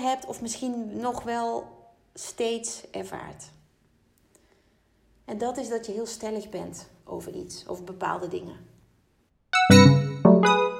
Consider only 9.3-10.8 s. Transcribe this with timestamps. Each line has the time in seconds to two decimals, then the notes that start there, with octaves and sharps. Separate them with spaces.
9.53 F#5 E6
9.70 G2 C3 B4 E6 A#6 C#7
9.85 C#3
10.25 F#3 G3 A3
10.43 G#4 B4 D#6